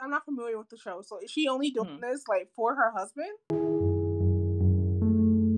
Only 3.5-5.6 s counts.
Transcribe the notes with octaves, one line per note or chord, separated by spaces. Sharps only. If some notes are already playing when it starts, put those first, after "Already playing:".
Already playing: D#3 E4 G#4
F#2
F#2
F#2
A3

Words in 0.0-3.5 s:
I'm not familiar with the show. So is she only doing mm-hmm. this like for her husband?